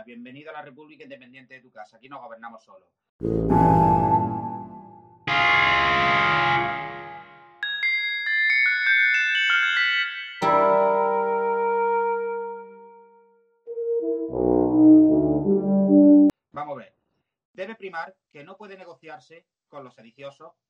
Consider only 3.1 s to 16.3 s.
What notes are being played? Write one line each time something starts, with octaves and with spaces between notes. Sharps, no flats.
A1 G#4
G2 A#2 E3 G#5 A5
F4 G#4
G#6
C7
A6
C#7
F#6
G6
E7
F#7
F6
G#6
B6
G3 E4 A#4
A#4
E4
B1
D#4
D2
G3
D4